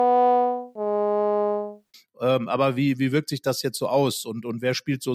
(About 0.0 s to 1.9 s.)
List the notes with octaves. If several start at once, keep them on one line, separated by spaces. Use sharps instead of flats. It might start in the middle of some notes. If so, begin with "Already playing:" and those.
Already playing: B3
G#3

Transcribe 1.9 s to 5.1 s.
Ähm, aber wie, wie wirkt sich das jetzt so aus und, und wer spielt so